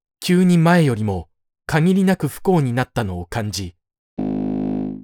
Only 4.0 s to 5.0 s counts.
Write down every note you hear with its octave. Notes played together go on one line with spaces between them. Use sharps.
G#1